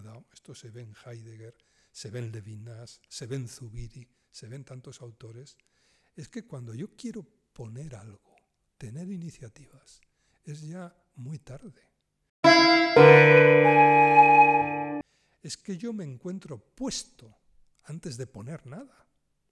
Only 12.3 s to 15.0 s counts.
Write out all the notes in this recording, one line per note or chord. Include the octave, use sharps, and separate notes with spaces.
E4 F5
D3 A#4 B4
G#5